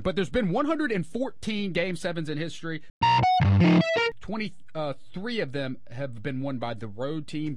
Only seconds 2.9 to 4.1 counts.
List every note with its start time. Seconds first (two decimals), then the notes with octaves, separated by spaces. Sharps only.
3.02 B1 A#5
3.23 F#5
3.41 D2 G2
3.60 F3 D#4
3.81 E5
3.97 A#4 A#5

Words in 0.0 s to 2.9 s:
But there's been 114 game sevens in history.